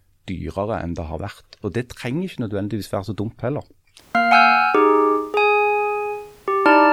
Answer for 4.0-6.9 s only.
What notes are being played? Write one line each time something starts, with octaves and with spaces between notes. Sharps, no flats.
A#3 F5 F6
F#5 G#5 E6 F6 G6
D#4 G4 G#4
G#4 G#5
G4
D#4 E4 D5 A5 F6